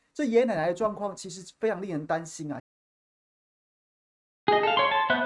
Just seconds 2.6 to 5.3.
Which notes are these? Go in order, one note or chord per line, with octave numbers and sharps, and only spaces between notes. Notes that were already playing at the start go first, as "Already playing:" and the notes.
G#4 D#5
A4 F5
C#5 C6
A5
B3 C5 E5 F#6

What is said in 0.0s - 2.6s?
这爷爷奶奶的状况其实非常令人担心啊！